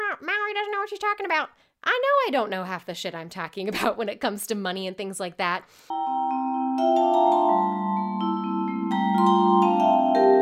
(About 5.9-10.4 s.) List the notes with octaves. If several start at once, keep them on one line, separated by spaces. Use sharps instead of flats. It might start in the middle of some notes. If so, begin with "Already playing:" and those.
Already playing: E4 G5 A#5
C4
C4
E4
F4 E5 G5
F5 A5
D4
G5 A#5
A3
A5 C6
G3
G3
A#3
E4
C4
A3
G3 G5 A#5
F4 C6
G5 A#5
D4
C4 F5 A5
E5 G5
E4
E4
G4 A#4